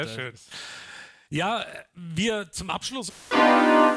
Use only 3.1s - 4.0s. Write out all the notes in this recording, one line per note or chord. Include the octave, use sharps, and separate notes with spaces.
B3 D4 D#4 F4 G4 B4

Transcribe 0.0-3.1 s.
Das schön. Ja, wir zum Abschluss